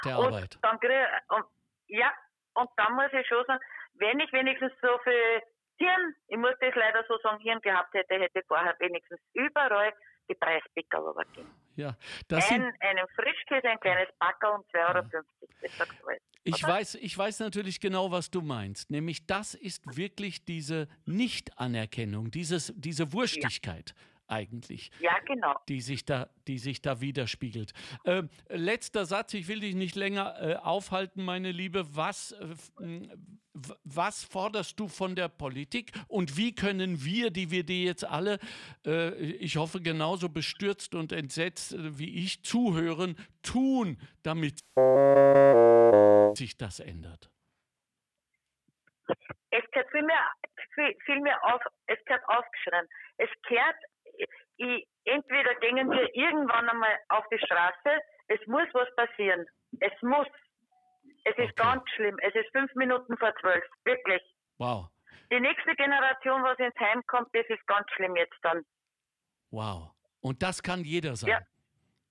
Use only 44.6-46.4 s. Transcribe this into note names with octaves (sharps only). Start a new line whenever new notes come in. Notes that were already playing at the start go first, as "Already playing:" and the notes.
C3
C#3
C#3
C#3
A#2
G#2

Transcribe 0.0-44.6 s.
der Arbeit. Und dann krieg, und, ja, und dann muss ich schon sagen, wenn ich wenigstens so viel Hirn, ich muss das leider so sagen, Hirn gehabt hätte, hätte vorher wenigstens überall die Preispickel gegeben. Ja, das ein, einen Frischkäse, ein kleines Backel um 2,50 Euro. Ja. Das sagt alles. Ich weiß, ich weiß natürlich genau, was du meinst. Nämlich, das ist wirklich diese Nicht-Anerkennung, diese Wurstigkeit. Ja eigentlich. Ja, genau. Die sich da, die sich da widerspiegelt. Äh, letzter Satz, ich will dich nicht länger äh, aufhalten, meine Liebe. Was, äh, was forderst du von der Politik und wie können wir, die wir dir jetzt alle, äh, ich hoffe genauso bestürzt und entsetzt äh, wie ich, zuhören, tun, damit